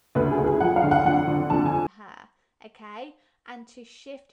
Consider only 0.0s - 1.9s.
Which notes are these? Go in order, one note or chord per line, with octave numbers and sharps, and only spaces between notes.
D2 B4
G#4
D2
G#4
F3 F#5
F5
D3
F#5
F2 F#5
D3
F2 A5
G#5